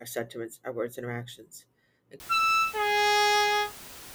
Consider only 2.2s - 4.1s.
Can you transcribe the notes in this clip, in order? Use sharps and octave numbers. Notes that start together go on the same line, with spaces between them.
E6
G#4